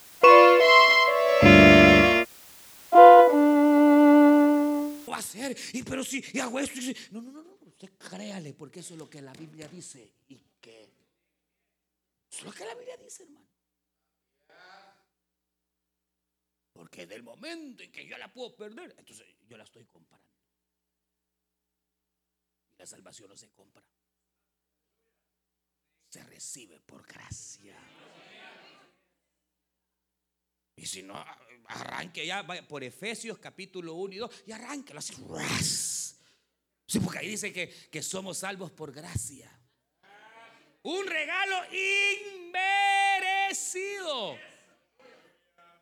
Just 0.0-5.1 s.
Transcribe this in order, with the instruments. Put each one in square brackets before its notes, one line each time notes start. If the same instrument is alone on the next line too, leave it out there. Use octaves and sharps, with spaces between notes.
[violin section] F4 D5 [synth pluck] B4 C#6 E7
[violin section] E5 C6
C#5 D5 E5
[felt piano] D2 G2 [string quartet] A#3 F4
[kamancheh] F4 B4
D4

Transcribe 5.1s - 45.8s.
va a ser? Y pero si, y hago esto. Y, no, no, no, no. Usted créale, porque eso es lo que la Biblia dice. Y que eso es lo que la Biblia dice, hermano. Porque del momento en que yo la puedo perder, entonces yo la estoy comparando. Y la salvación no se compra. Se recibe por gracia. Y si no, arranque ya por Efesios capítulo 1 y 2 y arranque así. Sí, porque ahí dice que, que somos salvos por gracia. Un regalo inmerecido.